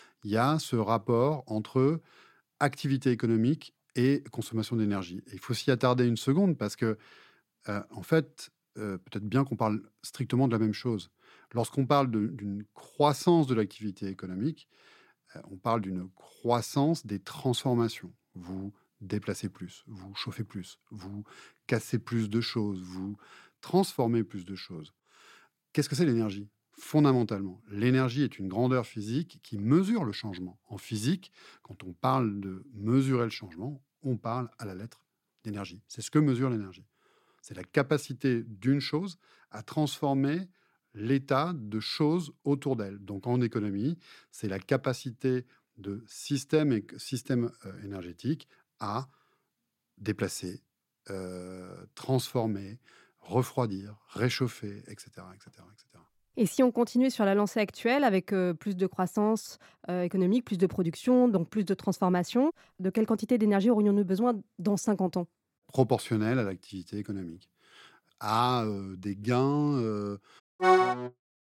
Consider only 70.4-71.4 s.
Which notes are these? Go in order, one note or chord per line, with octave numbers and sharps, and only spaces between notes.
F#3 F#4 F#5
B2